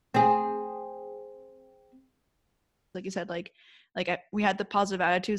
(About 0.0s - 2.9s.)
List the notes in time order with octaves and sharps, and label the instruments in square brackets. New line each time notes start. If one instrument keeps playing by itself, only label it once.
[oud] C4 G#4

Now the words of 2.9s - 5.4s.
Like you said, like like I, we had the positive attitude.